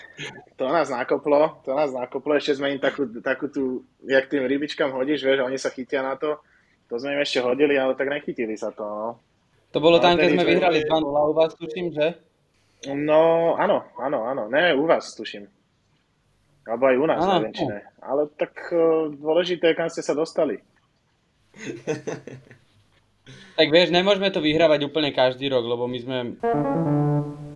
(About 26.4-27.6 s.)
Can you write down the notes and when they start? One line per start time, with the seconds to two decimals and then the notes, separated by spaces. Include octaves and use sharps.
26.43 A#3
26.54 D3
26.64 C#4
26.75 E3
26.85 D3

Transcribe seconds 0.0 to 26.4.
to nás nakoplo, to nás nakoplo. Ešte sme im takú, takú tú, jak tým rybičkám hodíš, vieš, oni sa chytia na to to sme im ešte hodili, ale tak nechytili sa to, no. To bolo tam, keď sme vyhrali 2 u vás, tuším, že? No, áno, áno, áno. Ne, u vás, tuším. Alebo aj u nás, áno, neviem, či ne. Ale tak uh, dôležité je, kam ste sa dostali. tak vieš, nemôžeme to vyhrávať úplne každý rok, lebo my sme,